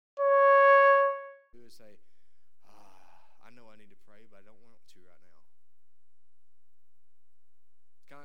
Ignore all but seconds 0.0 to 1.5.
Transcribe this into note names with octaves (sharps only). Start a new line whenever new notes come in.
C#5